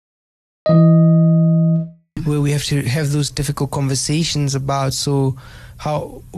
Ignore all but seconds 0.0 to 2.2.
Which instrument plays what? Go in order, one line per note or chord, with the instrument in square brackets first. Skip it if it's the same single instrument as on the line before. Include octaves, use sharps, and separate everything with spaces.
[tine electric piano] E3 D#5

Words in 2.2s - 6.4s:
where we have to have those difficult conversations about so how